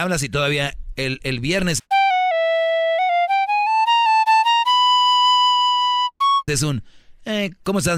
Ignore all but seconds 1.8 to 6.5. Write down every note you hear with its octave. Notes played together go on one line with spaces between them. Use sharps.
G5
F#5
E5
F#5
F5
G5
G#5
A5
A#5
A5
A5
A#5
B5
C#6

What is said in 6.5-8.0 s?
es un eh, ¿cómo estás,